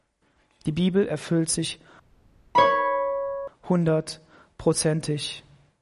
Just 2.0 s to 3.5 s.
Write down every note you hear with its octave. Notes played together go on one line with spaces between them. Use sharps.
C#5 B5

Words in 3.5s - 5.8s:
hundertprozentig.